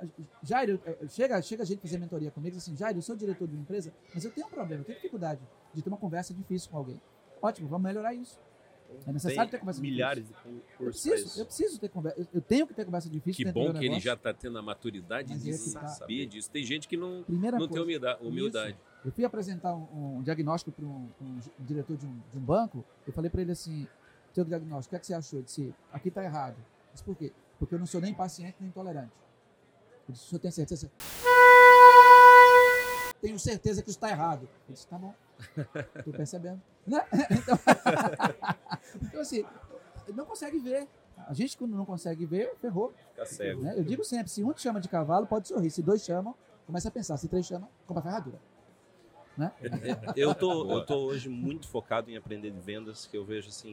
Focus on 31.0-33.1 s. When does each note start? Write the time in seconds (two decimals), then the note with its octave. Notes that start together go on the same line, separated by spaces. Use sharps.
31.24 B4
31.89 B4